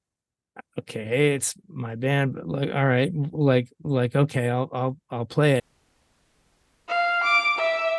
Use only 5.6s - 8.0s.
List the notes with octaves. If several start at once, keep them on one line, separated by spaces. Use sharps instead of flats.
F5
D6
E5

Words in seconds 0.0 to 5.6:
okay it's my band but like all right like like okay i'll i'll i'll play